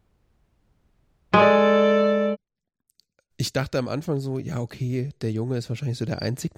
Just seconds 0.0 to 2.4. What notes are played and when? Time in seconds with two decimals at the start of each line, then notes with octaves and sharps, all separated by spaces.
1.34 G#3 A4 D5